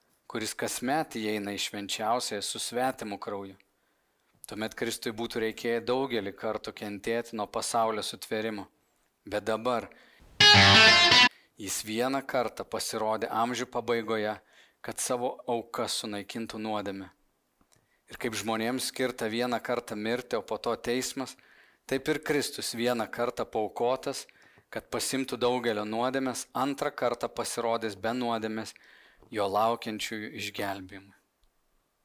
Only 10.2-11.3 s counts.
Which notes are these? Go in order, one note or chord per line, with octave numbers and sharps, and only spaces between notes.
G#4
G2
A3
F4
B3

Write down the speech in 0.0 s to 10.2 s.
kuris kasmet įeina į švenčiausiąją su svetimu krauju. Tuomet Kristui būtų reikėję daugelį kartų kentėti nuo pasaulio sutvėrimo. Bet dabar